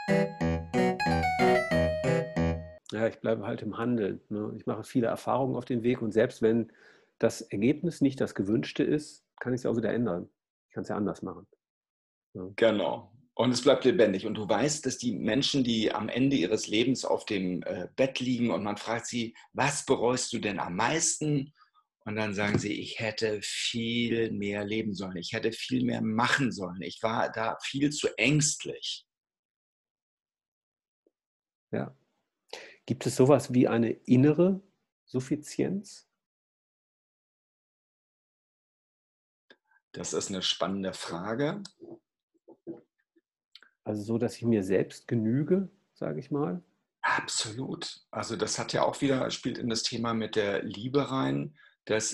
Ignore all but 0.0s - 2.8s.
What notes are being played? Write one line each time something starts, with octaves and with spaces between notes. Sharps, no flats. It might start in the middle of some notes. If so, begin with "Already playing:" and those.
Already playing: G#5
E3 G3
E2
B2 F#3
G#5
E2 G5
F#5
B2 F#3 F5
D#5
E5
E2 D#5
C3 E3
E2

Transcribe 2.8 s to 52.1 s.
Ja, ich bleibe halt im Handeln. Ne? Ich mache viele Erfahrungen auf dem Weg und selbst wenn das Ergebnis nicht das gewünschte ist, kann ich es auch wieder ändern. Ich kann es ja anders machen. Ja. Genau. Und es bleibt lebendig. Und du weißt, dass die Menschen, die am Ende ihres Lebens auf dem äh, Bett liegen und man fragt sie, was bereust du denn am meisten? Und dann sagen sie, ich hätte viel mehr leben sollen, ich hätte viel mehr machen sollen, ich war da viel zu ängstlich. Ja. Gibt es sowas wie eine innere Suffizienz? Das ist eine spannende Frage. Also so, dass ich mir selbst genüge, sage ich mal. Absolut. Also das hat ja auch wieder, spielt in das Thema mit der Liebe rein, dass